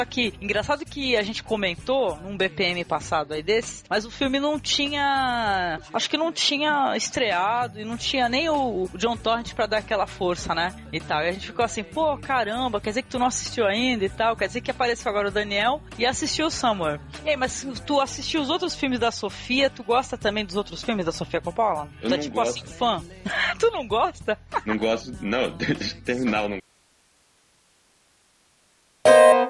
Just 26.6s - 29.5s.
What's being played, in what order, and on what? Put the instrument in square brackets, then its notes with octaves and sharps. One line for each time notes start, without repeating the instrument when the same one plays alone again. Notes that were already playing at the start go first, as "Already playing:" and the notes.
[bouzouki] A#3 B3 C5 [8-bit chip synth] D#5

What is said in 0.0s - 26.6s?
aqui. Engraçado que a gente comentou num BPM passado aí desse, mas o filme não tinha. Acho que não tinha estreado e não tinha nem o John Torrent pra dar aquela força, né? E tal. E a gente ficou assim, pô, caramba, quer dizer que tu não assistiu ainda e tal. Quer dizer que apareceu agora o Daniel e assistiu o Somewhere. Ei, mas tu assistiu os outros filmes da Sofia, tu gosta também dos outros filmes da Sofia Coppola? Eu tu é tipo gosto. assim, fã? tu não gosta? Não gosto, não, terminar, eu não